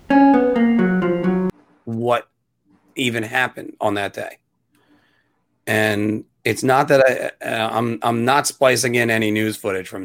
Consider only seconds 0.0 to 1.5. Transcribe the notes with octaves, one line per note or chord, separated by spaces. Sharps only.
C#4
B3
A#3
F#3
F3
F#3